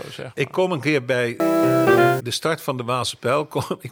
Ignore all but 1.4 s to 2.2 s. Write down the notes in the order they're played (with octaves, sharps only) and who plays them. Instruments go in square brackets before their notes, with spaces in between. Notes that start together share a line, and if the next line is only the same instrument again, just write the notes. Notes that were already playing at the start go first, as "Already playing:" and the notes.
Already playing: [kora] E3 G3 [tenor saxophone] E4
[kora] C3
[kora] A#2 [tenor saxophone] G4
[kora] C3 [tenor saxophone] F4